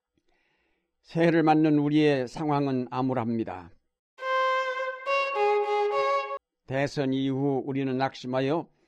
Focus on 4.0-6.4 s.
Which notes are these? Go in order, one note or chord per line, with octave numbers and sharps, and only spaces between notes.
C5
C#5
G#4
G#4
C#5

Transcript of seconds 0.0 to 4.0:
새해를 맞는 우리의 상황은 암울합니다.